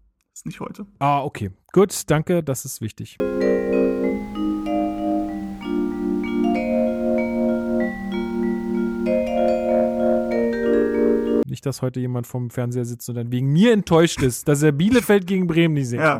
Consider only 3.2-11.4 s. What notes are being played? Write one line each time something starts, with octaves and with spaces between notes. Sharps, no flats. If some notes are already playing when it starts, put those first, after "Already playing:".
Already playing: G3 C4 F4 G#4 C5
G3 A#4 D5
C4 F4
G#3
D#4
G#3 D5 F5
D#4
G3
A#3 D4 F4
G3
A#3 D4 F4
F5
A#3 C5 D#5
F4
A#3
F4
G3
A#3 F4
G3
A#3 F4
A#3 C5 D#5
D5 F5
F4
C5 D#5
A#3
F4
A#3 A#4 D5
G4 A#4
D4 F4
G#4
A#3
D4 F4